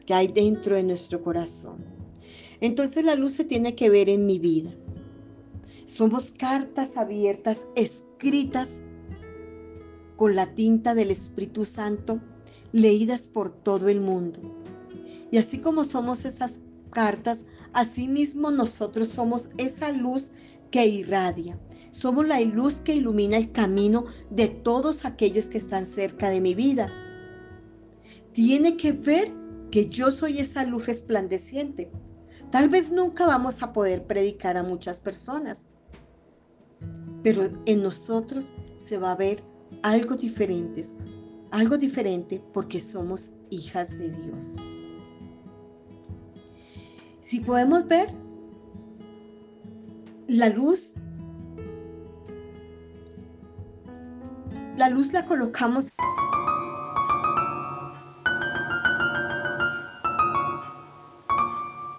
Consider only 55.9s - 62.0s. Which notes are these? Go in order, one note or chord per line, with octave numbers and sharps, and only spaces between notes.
B5
C6
C#6
D6
D#6
C#6
D6
D#6
E6
F#6
G6
G6
F6
F#6
F6
G6
G6
F#6
F6
E6
D#6
C#6
C#6
D6